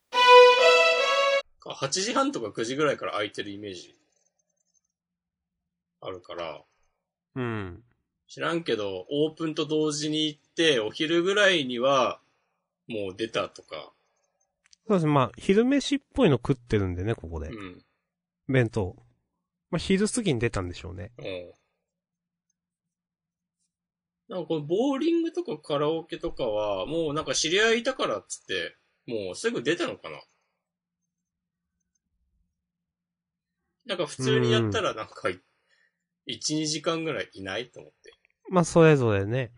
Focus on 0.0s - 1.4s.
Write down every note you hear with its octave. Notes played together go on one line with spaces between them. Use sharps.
B4
E5
C#5